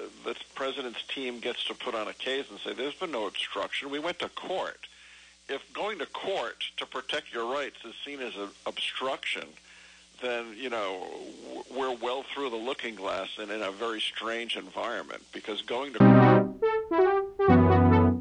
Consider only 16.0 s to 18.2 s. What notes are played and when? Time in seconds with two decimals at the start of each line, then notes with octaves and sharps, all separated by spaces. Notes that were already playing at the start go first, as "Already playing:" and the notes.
Already playing: B2 G3 C4 D#4
16.20 F#4
16.62 A4
16.91 E4
16.98 F#4
17.05 G4
17.39 G4
17.47 F#2 E3 B3 F#4
17.69 F#4
17.90 A4